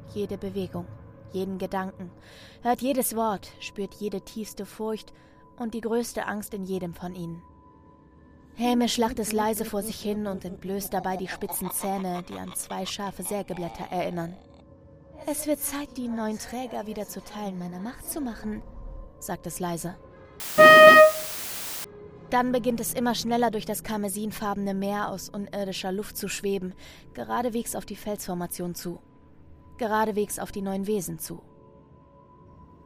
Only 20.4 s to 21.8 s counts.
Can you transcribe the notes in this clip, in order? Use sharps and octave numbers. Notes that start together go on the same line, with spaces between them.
D#5